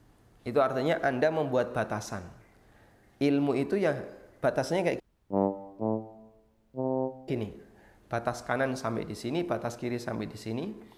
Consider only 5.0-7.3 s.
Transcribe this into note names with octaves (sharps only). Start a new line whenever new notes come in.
G2
A2
C3